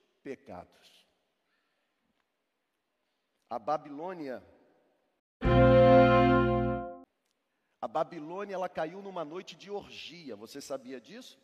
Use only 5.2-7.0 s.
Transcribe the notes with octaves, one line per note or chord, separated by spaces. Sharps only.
B1 A3 C4 F4